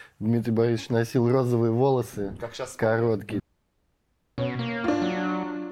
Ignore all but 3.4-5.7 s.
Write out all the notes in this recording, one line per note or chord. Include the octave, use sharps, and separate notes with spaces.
B2 C#4
A#3
D4 F4
F#3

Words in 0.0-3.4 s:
Дмитрий Борисович носил розовые волосы, Как щас короткие.